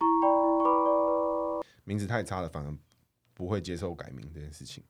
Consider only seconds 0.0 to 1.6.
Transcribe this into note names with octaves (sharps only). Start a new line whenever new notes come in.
E4 A#5 C#6
D5 G5 B5
E4
C#6
B4 B5 D6
D5
B4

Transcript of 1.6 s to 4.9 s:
名字太差了，反而不会接受改名这件事情。